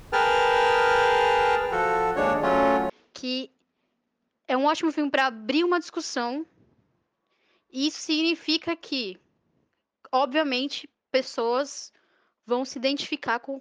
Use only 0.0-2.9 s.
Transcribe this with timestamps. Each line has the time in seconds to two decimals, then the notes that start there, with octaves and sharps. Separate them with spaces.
0.13 G#4 A#4 B4 G5 A5 F6
1.72 F3 F#4 A4
2.16 D#2 G#3 D4 C#5
2.43 F#3 A3 C#4 F4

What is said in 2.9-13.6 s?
que é um ótimo filme para abrir uma discussão. Isso significa que, obviamente, pessoas vão se identificar com o